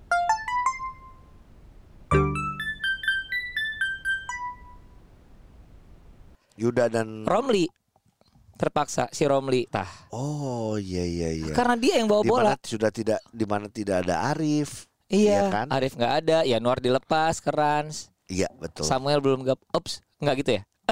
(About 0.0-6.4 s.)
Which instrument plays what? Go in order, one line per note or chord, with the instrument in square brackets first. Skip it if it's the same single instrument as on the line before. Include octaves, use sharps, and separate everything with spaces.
[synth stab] F5
A5
B5
C6
D2 D3 G3 D6
E6
A6
G6
A6
G6
B6
A6
G6
G6
B5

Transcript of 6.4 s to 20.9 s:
Yuda dan Romli. Terpaksa si Romli. Tah. oh iya iya iya Karena dia yang bawa di bola. sudah tidak di mana tidak ada Arif Iya, kan Arif nggak ada, Yanuar dilepas ke Rans. iya betul Samuel belum gab, ups, nggak gitu ya?